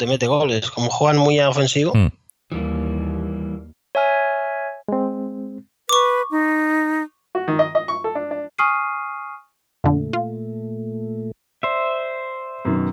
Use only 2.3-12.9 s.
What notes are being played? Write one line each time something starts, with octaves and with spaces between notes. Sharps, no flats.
D#2 E3 G3 A#3
C#5 E5 G#5 F6
G#3 C4
B4 C#6 D6
D#4
F#4
D#3
D#5
D#5
C#6
A4
D4
D4
G#5 C#6 D#6 F6 C7 D#7
F2 A#2 D3 A3
F4
C5 D5 E5
F#2 B2 D#3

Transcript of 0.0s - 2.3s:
te mete goles. Como juegan muy ofensivo, Mm.